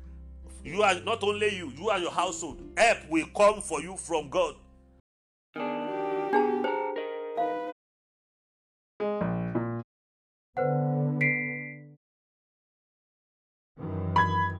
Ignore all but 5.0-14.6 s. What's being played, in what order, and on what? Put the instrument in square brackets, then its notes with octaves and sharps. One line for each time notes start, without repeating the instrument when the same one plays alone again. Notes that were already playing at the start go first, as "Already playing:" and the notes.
[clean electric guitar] D#3 D4 [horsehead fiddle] B3 G#4
[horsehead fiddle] F#4 G4
[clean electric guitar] B2 [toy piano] D4 G#4 A5
[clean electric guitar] A4 A#5 [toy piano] C5
[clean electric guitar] A#4 D#5
[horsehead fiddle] D#4 B4 [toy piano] F5
[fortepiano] G#3
A#1
A#2
[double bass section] D3 B3 [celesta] B4 C5 F#5
[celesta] B6 C7 D7
[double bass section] F#2 D#3 E3
[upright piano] B5 G#6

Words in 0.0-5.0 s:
You are not only you, you are your household. Help will come for you from God.